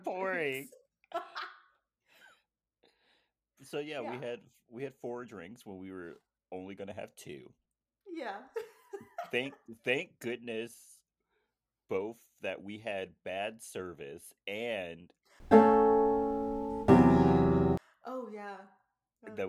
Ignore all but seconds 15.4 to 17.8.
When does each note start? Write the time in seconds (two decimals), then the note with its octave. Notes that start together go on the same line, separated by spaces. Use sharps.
15.51 A3 C#4 A4 C#5 F5 G5
16.88 E2 C3 F#3 G4